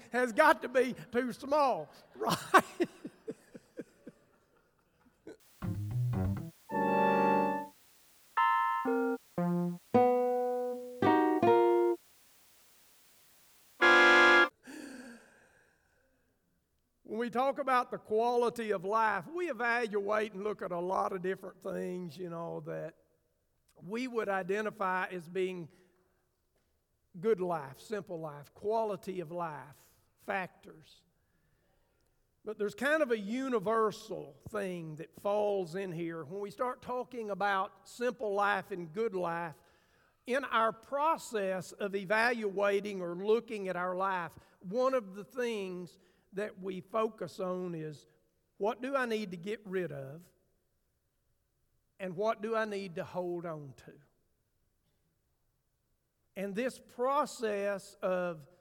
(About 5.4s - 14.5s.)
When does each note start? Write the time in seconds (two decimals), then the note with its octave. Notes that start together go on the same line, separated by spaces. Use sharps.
5.62 G#2 F3
5.74 G#2
5.91 B2
6.13 F#2
6.24 G2
6.37 E3
6.72 D2 G3 C#4 D4 A#4 A5
8.37 A#5 C6 E6 A6
8.85 C4 A#4
9.38 F3
9.94 B3
11.02 D#4 F#4 G4
11.42 F4 A#4
13.82 B3 D4 F4 C5 G#5